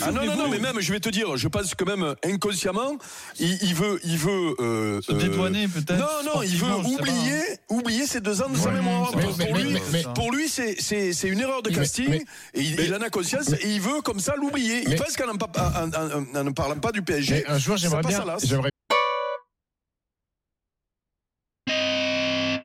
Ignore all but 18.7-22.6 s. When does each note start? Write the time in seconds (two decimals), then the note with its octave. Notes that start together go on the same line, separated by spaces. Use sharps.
18.90 B4 C#5 D5 C#6
21.68 C4 D#5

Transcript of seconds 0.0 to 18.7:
Ah non, non, non, mais même, je vais te dire, je pense que même inconsciemment, il, il veut, il veut, euh, Se euh, dédouaner peut-être. Non, non, il veut oublier, oublier ces deux ans de sa mémoire. mais- pour, mais- pour mais- lui, mais- mais- pour lui, c'est, c'est, c'est une erreur de casting, mais- et il, mais- il en a conscience, et il veut comme ça l'oublier. Il pense qu'en en, pa- en- en- en ne parlant pas du PSG, Mais un jour, ça j'aimerais bien, j'aimerais